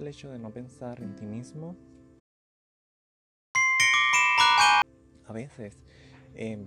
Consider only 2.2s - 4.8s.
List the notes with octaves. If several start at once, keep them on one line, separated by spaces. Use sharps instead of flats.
C6 C7
A#6 C#7 D7 G7
D6
B5 D7 E7
A#5 B5 D6 F#6
G#5 C#6 G6 D#7 G7